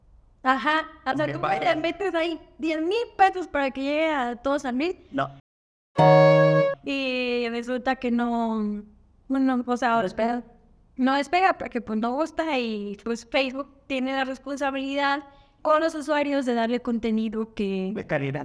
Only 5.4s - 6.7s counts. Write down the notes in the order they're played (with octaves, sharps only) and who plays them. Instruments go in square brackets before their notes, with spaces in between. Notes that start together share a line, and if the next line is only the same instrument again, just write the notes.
[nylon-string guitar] D#3 F#5 [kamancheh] C#5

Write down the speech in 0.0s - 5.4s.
Ajá, o sea, tú le metes ahí 10 mil pesos para que llegue a todos a mil No.